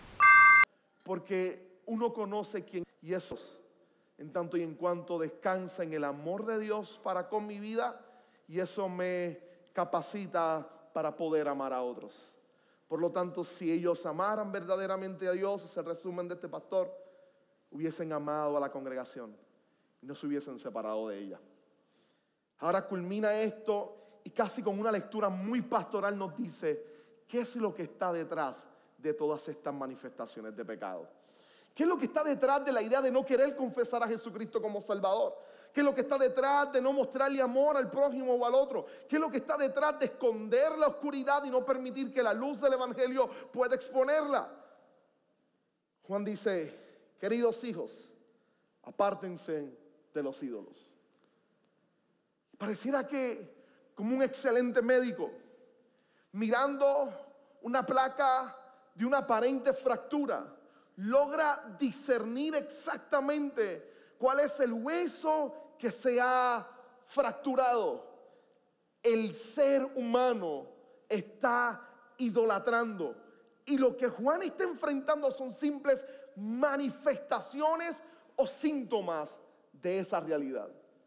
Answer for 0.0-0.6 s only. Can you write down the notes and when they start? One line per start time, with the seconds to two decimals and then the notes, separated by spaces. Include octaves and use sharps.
0.20 D6 G6 C7